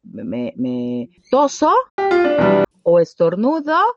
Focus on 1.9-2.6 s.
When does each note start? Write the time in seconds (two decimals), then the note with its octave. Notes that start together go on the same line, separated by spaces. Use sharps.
1.98 G4
2.11 F4
2.24 D4
2.38 E2 B2 G3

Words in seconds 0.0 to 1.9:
me, me toso